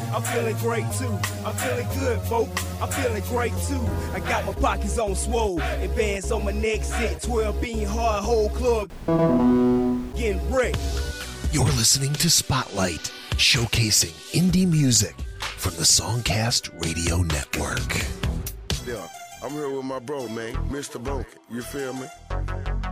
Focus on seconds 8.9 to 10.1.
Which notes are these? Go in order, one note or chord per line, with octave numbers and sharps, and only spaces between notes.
E3
E3
B2
B2